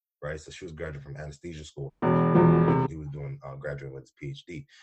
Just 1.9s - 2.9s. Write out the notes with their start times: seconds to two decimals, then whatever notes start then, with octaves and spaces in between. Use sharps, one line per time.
2.02 E1 E2 B2
2.34 E1 E2 B2 F3
2.68 C3